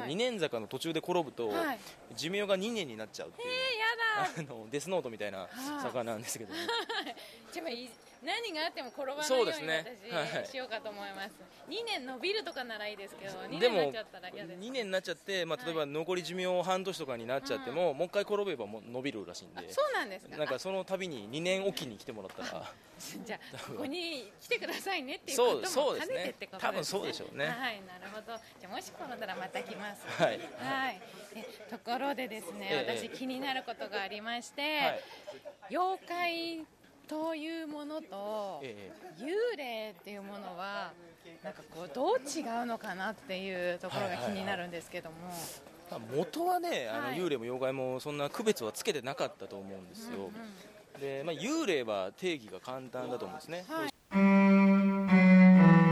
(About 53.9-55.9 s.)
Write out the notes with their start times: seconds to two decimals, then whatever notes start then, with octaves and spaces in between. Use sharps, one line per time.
54.12 G3
55.08 F#3
55.55 E3